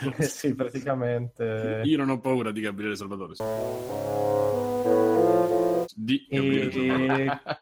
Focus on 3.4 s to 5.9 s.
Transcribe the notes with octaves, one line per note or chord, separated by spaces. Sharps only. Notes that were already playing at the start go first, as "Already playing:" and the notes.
Already playing: A2
B2
G#2 C#3
B3
A2 B3
F3
A2 F3
B2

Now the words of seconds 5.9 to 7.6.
Di Gabriele Salvatore.